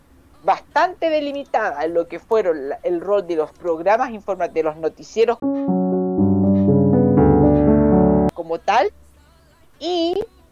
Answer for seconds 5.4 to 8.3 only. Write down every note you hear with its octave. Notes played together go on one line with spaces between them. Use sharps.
C#4
F#3
F#4
G2
G3
C#3
B3
D2
D4
A3
F#3